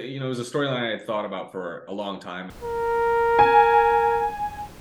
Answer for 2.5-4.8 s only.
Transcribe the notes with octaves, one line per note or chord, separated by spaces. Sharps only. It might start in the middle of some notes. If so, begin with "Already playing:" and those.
A#4
G#5